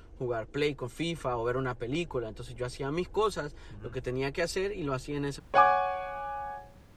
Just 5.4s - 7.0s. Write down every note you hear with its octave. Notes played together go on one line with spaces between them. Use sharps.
C#5 F#5 G#5 D6